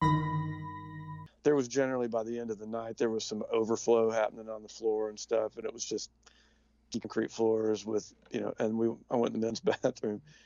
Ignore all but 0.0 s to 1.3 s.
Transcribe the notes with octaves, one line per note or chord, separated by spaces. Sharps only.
G1 D#3 B5 A#6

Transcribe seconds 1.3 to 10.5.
there was generally by the end of the night there was some overflow happening on the floor and stuff, and it was just concrete floors with you know. And we I went in the men's bathroom,